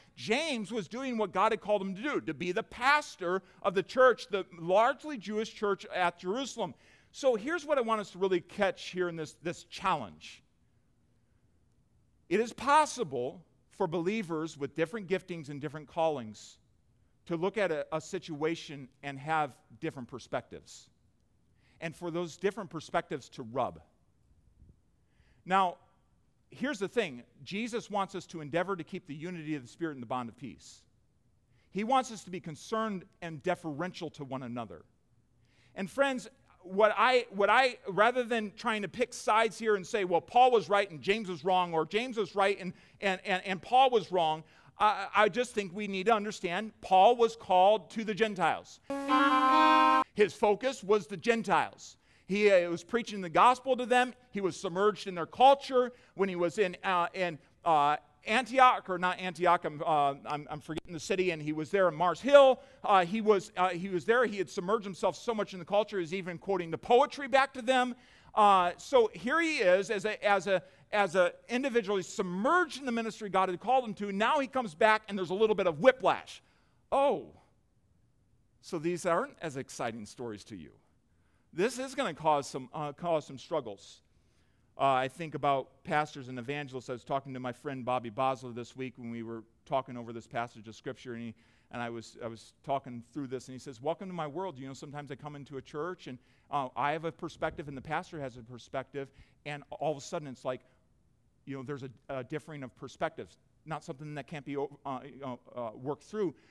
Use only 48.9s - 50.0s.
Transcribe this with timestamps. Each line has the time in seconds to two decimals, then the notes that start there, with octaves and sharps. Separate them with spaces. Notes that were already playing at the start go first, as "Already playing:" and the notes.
Already playing: C#4
49.09 C4 D4
49.19 C#4
49.30 C4
49.40 C4
49.51 D#4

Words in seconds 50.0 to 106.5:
His focus was the Gentiles. He uh, was preaching the gospel to them. He was submerged in their culture. When he was in, uh, in uh, Antioch, or not Antioch, I'm, uh, I'm, I'm, forgetting the city, and he was there in Mars Hill. Uh, he, was, he was there. He had submerged himself so much in the culture, he's even quoting the poetry back to them. so here he is as a, as a, as an individual, he's submerged in the ministry God had called him to. Now he comes back, and there's a little bit of whiplash. Oh, so these aren't as exciting stories to you this is going to cause some, uh, cause some struggles. Uh, I think about pastors and evangelists. I was talking to my friend Bobby Bosler this week when we were talking over this passage of Scripture, and, he, and I, was, I was talking through this, and he says, Welcome to my world. You know, sometimes I come into a church, and uh, I have a perspective, and the pastor has a perspective, and all of a sudden it's like, you know, there's a, a differing of perspectives. Not something that can't be uh, uh, worked through,